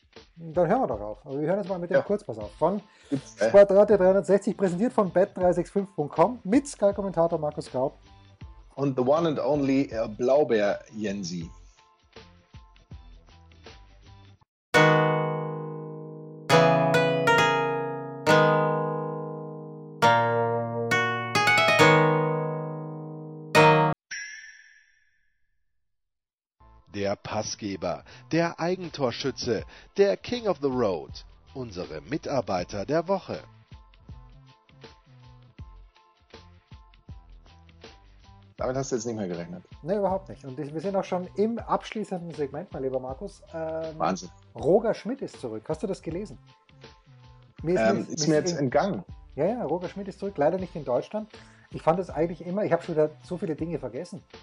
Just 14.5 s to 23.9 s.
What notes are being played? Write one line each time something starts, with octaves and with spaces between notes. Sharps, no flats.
D#3 G#3 B3 F#4
C#3 E3 B3 G#4
B4
A#4
G#4
D#3 G#3 B3
A#2 A#3
F#4
G#4
F#5
E5
D#5
D#3 G#3 B3 C#5
D#3 F#3 A#3 D#5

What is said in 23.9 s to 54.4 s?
Der Passgeber, der Eigentorschütze, der King of the Road, unsere Mitarbeiter der Woche. Damit hast du jetzt nicht mehr gerechnet. Ne, überhaupt nicht. Und wir sind auch schon im abschließenden Segment, mein lieber Markus. Ähm, Wahnsinn. Roger Schmidt ist zurück. Hast du das gelesen? Mir ist, ähm, ist mir jetzt entgangen. Ja, ja, Roger Schmidt ist zurück, leider nicht in Deutschland. Ich fand es eigentlich immer, ich habe schon wieder so viele Dinge vergessen,